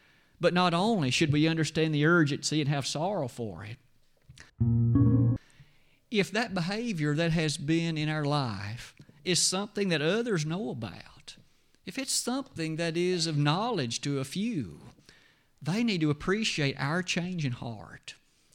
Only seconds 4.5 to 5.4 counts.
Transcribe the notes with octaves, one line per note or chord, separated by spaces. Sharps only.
A#2
A#2 C#4
A#3
C4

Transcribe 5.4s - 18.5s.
if that behavior that has been in our life is something that others know about, if it's something that is of knowledge to a few, they need to appreciate our change in heart.